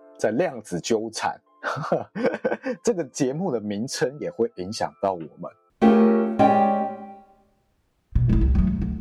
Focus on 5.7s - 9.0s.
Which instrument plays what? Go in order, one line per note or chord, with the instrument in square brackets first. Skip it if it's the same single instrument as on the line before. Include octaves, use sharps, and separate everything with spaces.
[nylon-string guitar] A3 C#4 F4 G4 G#4 A#4
G#3 C#4 G4 G#4 D5 G5
[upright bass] B2
A#1 E4
C2
F#3 A3
E1
D2